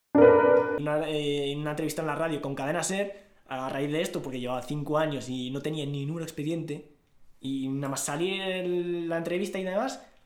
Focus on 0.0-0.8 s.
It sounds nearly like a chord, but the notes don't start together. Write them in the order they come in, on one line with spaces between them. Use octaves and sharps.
D4 A#4 B4